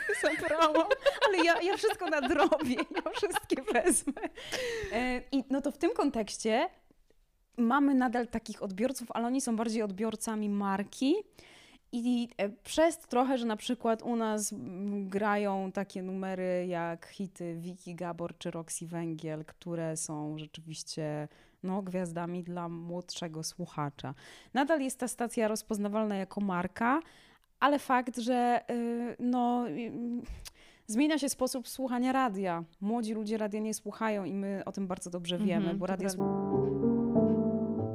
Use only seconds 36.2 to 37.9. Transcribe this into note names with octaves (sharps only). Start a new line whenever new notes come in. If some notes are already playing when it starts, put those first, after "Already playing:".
Already playing: D3 G3 A3 E4
C#2 C#3 G3
A#3
G2 E3 G3 A3 A#3 E4
A2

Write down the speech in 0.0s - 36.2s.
zabrałam, ale ja, ja wszystko nadrobię, ja wszystkie wezmę. E, I no to w tym kontekście mamy nadal takich odbiorców, ale oni są bardziej odbiorcami marki. I e, przez trochę, że na przykład u nas grają takie numery jak hity Wiki Gabor czy Roxy Węgiel, które są rzeczywiście no, gwiazdami dla młodszego słuchacza. Nadal jest ta stacja rozpoznawalna jako marka, ale fakt, że y, no, y, zmienia się sposób słuchania radia. Młodzi ludzie radia nie słuchają i my o tym bardzo dobrze wiemy, Mhm, bo to radio prawda.